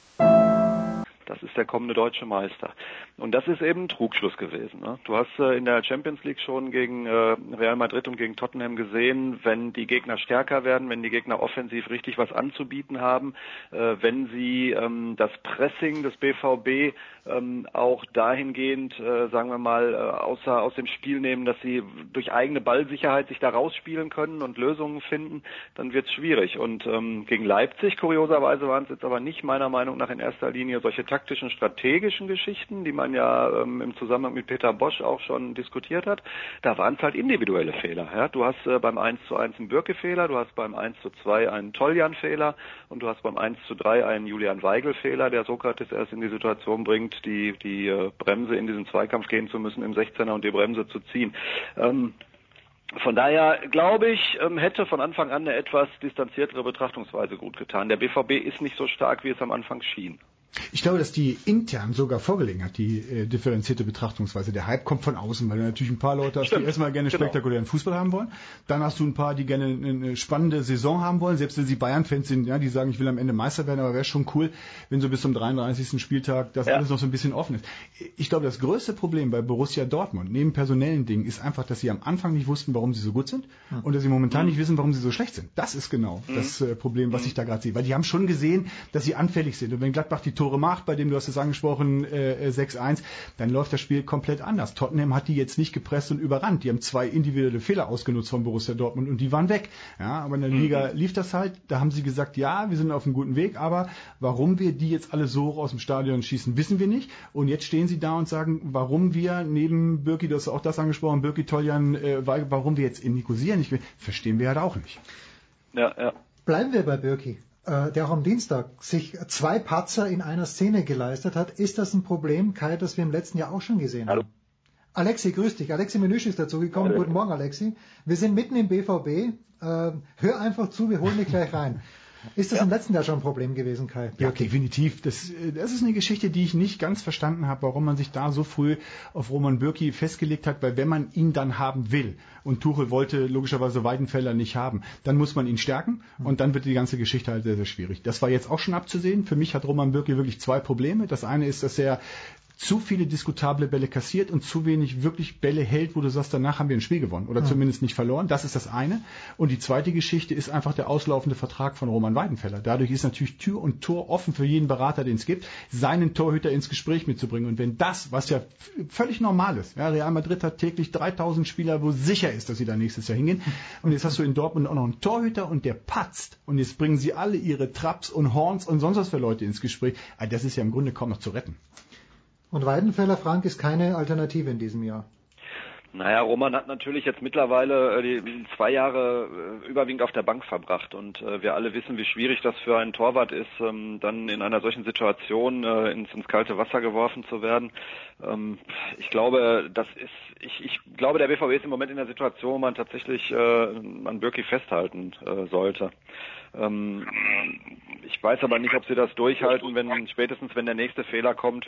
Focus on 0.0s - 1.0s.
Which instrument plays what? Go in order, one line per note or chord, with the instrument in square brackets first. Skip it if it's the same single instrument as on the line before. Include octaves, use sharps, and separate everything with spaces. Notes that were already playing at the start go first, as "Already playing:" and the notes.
[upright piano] A1 A2 F3 [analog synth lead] E5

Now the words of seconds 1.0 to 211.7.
das ist der kommende deutsche Meister. Und das ist eben ein Trugschluss gewesen. Ne? Du hast äh, in der Champions League schon gegen äh, Real Madrid und gegen Tottenham gesehen, wenn die Gegner stärker werden, wenn die Gegner offensiv richtig was anzubieten haben, äh, wenn sie ähm, das Pressing des BVB ähm, auch dahingehend, äh, sagen wir mal, äh, außer aus dem Spiel nehmen, dass sie durch eigene Ballsicherheit sich da rausspielen können und Lösungen finden, dann wird es schwierig. Und ähm, gegen Leipzig, kurioserweise, waren es jetzt aber nicht meiner Meinung nach in erster Linie solche taktischen, strategischen Geschichten, die man ja ähm, im Zusammenhang mit Peter Bosch auch schon diskutiert hat, da waren es halt individuelle Fehler. Ja? Du hast äh, beim 1 zu 1 einen Birke-Fehler, du hast beim 1 zu 2 einen Toljan-Fehler und du hast beim 1 zu 3 einen Julian Weigel-Fehler, der Sokrates erst in die Situation bringt, die, die äh, Bremse in diesen Zweikampf gehen zu müssen im 16er und die Bremse zu ziehen. Ähm, von daher glaube ich, ähm, hätte von Anfang an eine etwas distanziertere Betrachtungsweise gut getan. Der BVB ist nicht so stark, wie es am Anfang schien. Ich glaube, dass die intern sogar vorgelegen hat, die äh, differenzierte Betrachtungsweise. Der Hype kommt von außen, weil du natürlich ein paar Leute hast, Stimmt. die erstmal gerne Genau. spektakulären Fußball haben wollen. Dann hast du ein paar, die gerne eine, spannende Saison haben wollen. Selbst wenn sie Bayern-Fans sind, ja, die sagen, ich will am Ende Meister werden, aber wäre schon cool, wenn so bis zum 33. Spieltag das Ja. alles noch so ein bisschen offen ist. Ich glaube, das größte Problem bei Borussia Dortmund, neben personellen Dingen, ist einfach, dass sie am Anfang nicht wussten, warum sie so gut sind und dass sie momentan nicht wissen, warum sie so schlecht sind. Das ist genau das äh, Problem, was ich da gerade sehe. Weil die haben schon gesehen, dass sie anfällig sind. Und wenn Gladbach die Tore macht, bei dem du hast es angesprochen, äh, äh, 6-1, dann läuft das Spiel komplett anders. Tottenham hat die jetzt nicht gepresst und überrannt. Die haben zwei individuelle Fehler ausgenutzt von Borussia Dortmund und die waren weg. Ja, aber in der Liga lief das halt. Da haben sie gesagt, ja, wir sind auf einem guten Weg, aber warum wir die jetzt alle so aus dem Stadion schießen, wissen wir nicht. Und jetzt stehen sie da und sagen, warum wir neben Birki, du hast auch das angesprochen, Birki Toljan, äh, warum wir jetzt in Nicosia nicht, verstehen wir halt auch nicht. Ja, ja. Bleiben wir bei Birki, äh, der auch am Dienstag sich zwei Patzer in einer Szene geleistet hat. Ist das ein Problem, Kai, das wir im letzten Jahr auch schon gesehen Hallo. haben? Alexi, grüß dich. Alexi Menüsch ist dazugekommen. Hallo. Guten Morgen, Alexi. Wir sind mitten im BVB. Äh, hör einfach zu, wir holen dich gleich rein. Ist das im letzten Jahr schon ein Problem gewesen, Kai? Ja, definitiv. Das, äh, das ist eine Geschichte, die ich nicht ganz verstanden habe, warum man sich da so früh auf Roman Bürki festgelegt hat, weil wenn man ihn dann haben will, und Tuchel wollte logischerweise Weidenfeller nicht haben, dann muss man ihn stärken und dann wird die ganze Geschichte halt sehr, sehr schwierig. Das war jetzt auch schon abzusehen. Für mich hat Roman Bürki wirklich zwei Probleme. Das eine ist, dass er zu viele diskutable Bälle kassiert und zu wenig wirklich Bälle hält, wo du sagst, danach haben wir ein Spiel gewonnen oder zumindest nicht verloren. Das ist das eine. Und die zweite Geschichte ist einfach der auslaufende Vertrag von Roman Weidenfeller. Dadurch ist natürlich Tür und Tor offen für jeden Berater, den es gibt, seinen Torhüter ins Gespräch mitzubringen. Und wenn das, was ja völlig normal ist, ja, Real Madrid hat täglich 3000 Spieler, wo sicher ist, dass sie da nächstes Jahr hingehen. Und jetzt hast du in Dortmund auch noch einen Torhüter und der patzt. Und jetzt bringen sie alle ihre Traps und Horns und sonst was für Leute ins Gespräch. Ah, Das ist ja im Grunde kaum noch zu retten. Und Weidenfeller Frank ist keine Alternative in diesem Jahr. Naja, Roman hat natürlich jetzt mittlerweile äh, die zwei Jahre äh, überwiegend auf der Bank verbracht und äh, wir alle wissen, wie schwierig das für einen Torwart ist, ähm, dann in einer solchen Situation ins, kalte Wasser geworfen zu werden. Ähm, ich glaube, das ist, ich, ich glaube, der BVB ist im Moment in der Situation, wo man tatsächlich an Birki festhalten sollte. Ähm, ich weiß aber nicht, ob sie das durchhalten, wenn spätestens wenn der nächste Fehler kommt,